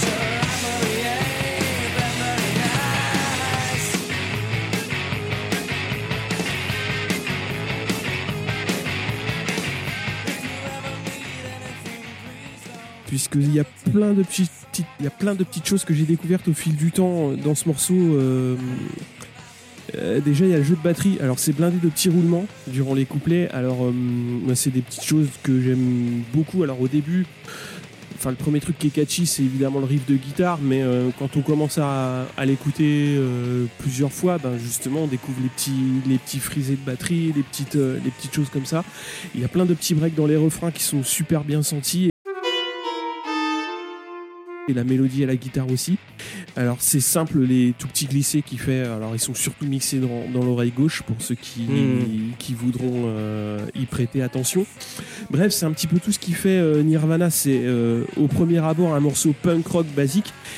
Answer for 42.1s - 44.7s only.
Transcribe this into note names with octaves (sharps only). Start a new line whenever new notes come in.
G4
F#4
F4 B4
E4 A#4
D#4 A4
F4
F4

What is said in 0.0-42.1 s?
Puisqu'il y a plein de petites, il y a plein de petites choses que j'ai découvertes au fil du temps euh, dans ce morceau. euh, euh, déjà, il y a le jeu de batterie. Alors, c'est blindé de petits roulements durant les couplets. Alors, c'est des petites choses que j'aime beaucoup. Alors, au début, enfin, le premier truc qui est catchy, c'est évidemment le riff de guitare. Mais euh, quand on commence à, à l'écouter euh, plusieurs fois, ben, justement, on découvre les petits, les petits frisés de batterie, les petites, euh, les petites choses comme ça. Il y a plein de petits breaks dans les refrains qui sont super bien sentis